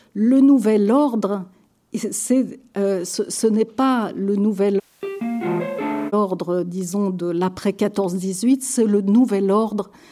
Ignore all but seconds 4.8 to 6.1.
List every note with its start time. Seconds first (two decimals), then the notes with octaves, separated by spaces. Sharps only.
5.03 G4
5.21 A#3
5.41 E3 G#3 F4 F#4
5.60 C5 C#5
5.78 A3 D4 G#4 A4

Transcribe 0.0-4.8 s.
le nouvel ordre euh, ce, n'est pas le nouvel